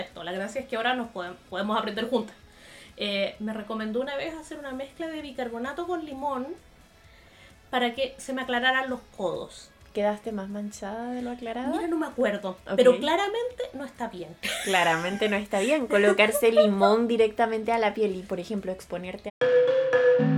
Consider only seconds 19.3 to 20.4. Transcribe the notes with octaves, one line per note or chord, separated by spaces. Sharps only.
B4
C5
B4
D#3 A3 C4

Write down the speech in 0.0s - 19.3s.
esto. La gracia es que ahora nos podemos, aprender juntas. Eh, me recomendó una vez hacer una mezcla de bicarbonato con limón para que se me aclararan los codos. ¿Quedaste más manchada de lo aclarado? Mira, no me acuerdo. Pero claramente no está bien. Claramente no está bien. Colocarse limón directamente a la piel y, por ejemplo, exponerte